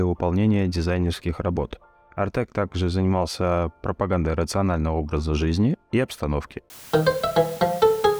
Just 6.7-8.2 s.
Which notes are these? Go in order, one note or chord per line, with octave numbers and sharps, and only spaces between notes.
D#3
C5
E5
E3
F3
A4
G#4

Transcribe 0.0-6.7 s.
выполнения дизайнерских работ– Артек также занимался пропагандой рационального образа жизни и обстановки.